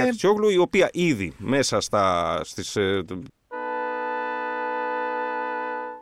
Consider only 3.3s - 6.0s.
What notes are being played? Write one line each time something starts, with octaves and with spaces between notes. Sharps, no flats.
B3 D#4 A4 B4 A5